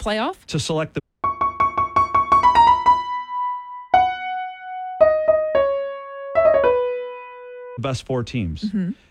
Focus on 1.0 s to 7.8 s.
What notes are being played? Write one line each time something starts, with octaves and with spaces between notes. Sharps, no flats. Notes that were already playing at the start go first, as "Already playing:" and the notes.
C#6
C#6
C#6
C#6
C#6
C#6
C#6
B5
A#5
B5
B5
F#5
D#5
D#5
C#5
E5
D#5
C#5
B4